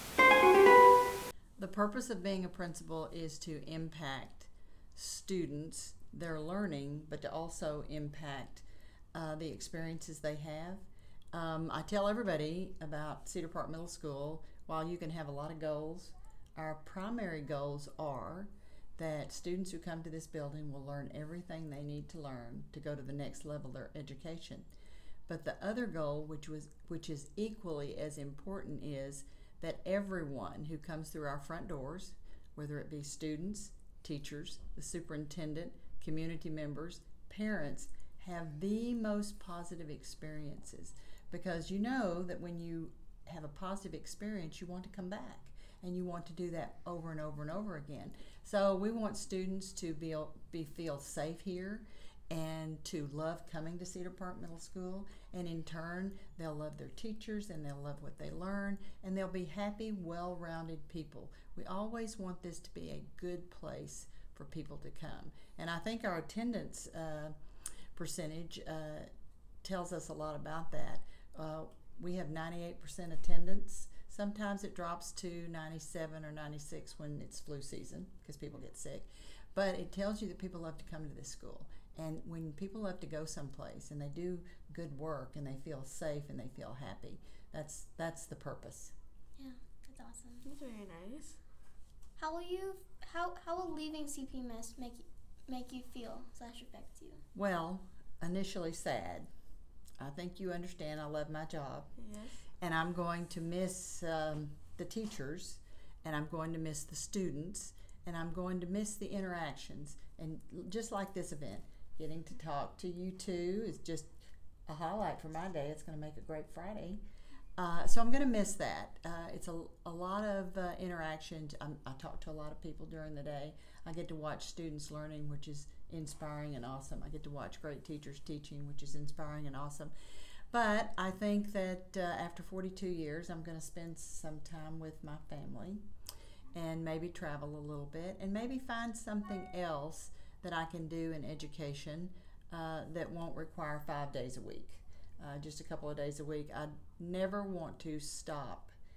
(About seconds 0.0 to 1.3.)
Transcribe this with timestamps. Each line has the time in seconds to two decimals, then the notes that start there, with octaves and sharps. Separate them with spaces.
0.19 C5
0.31 G#5
0.43 F#4
0.54 G4
0.66 B4